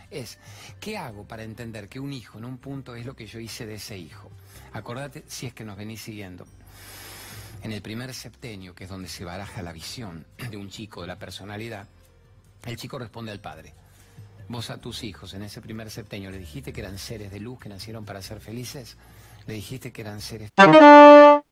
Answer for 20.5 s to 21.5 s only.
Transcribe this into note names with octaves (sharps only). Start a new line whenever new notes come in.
G3
D#3
D#4
D4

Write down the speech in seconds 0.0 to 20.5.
es, ¿qué hago para entender que un hijo en un punto es lo que yo hice de ese hijo? Acordate si es que nos venís siguiendo. En el primer septenio, que es donde se baraja la visión de un chico, de la personalidad, el chico responde al padre. Vos a tus hijos en ese primer septenio le dijiste que eran seres de luz que nacieron para ser felices. Le dijiste que eran seres